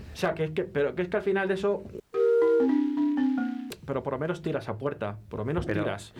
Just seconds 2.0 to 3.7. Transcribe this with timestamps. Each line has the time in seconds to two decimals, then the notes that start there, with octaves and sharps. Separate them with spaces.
2.14 G4 A#4
2.42 E4
2.60 C4
2.69 D4
2.97 D4
3.17 C4
3.38 A#3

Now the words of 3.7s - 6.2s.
pero por lo menos tiras a puerta, por lo menos Pero- tiras.